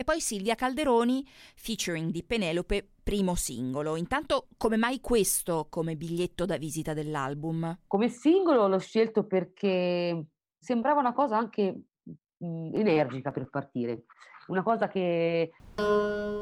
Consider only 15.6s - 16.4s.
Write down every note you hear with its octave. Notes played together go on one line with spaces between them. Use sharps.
G#3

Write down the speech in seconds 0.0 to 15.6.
poi Silvia Calderoni, featuring di Penelope, primo singolo. Intanto, come mai questo come biglietto da visita dell'album? Come singolo l'ho scelto perché sembrava una cosa anche mh, energica per partire, una cosa che